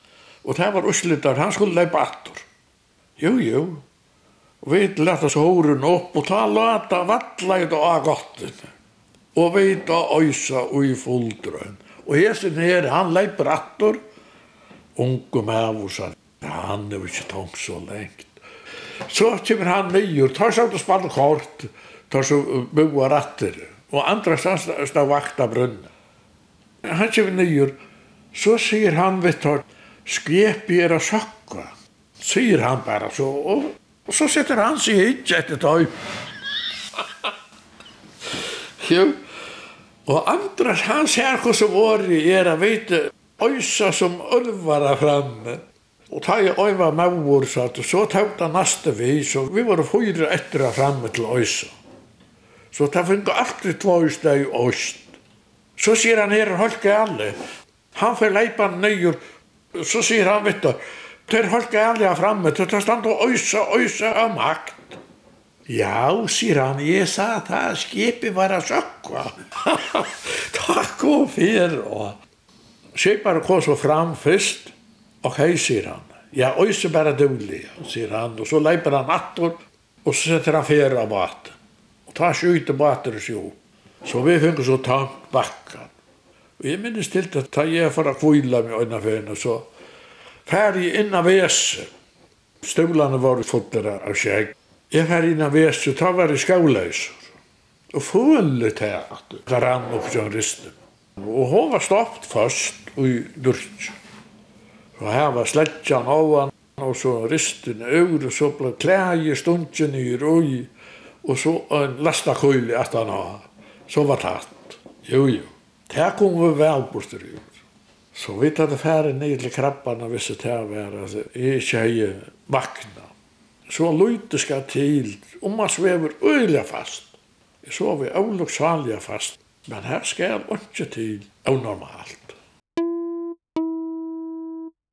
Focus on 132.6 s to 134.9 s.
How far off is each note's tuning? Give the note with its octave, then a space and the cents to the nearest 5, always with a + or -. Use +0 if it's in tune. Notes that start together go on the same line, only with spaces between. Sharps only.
E4 +45
E4 -25